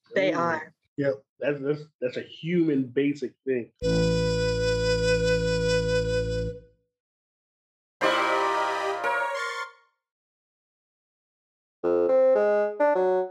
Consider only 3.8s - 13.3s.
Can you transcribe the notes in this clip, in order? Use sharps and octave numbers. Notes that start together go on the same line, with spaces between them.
A1 B4
A#2 E4 G4 C5 D5 D#5 B5
A#4 C#5
C6 C#6 A6
F2
C4
G#3
D4
F#3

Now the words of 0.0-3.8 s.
They are. Yep. That's, that's that's a human basic thing.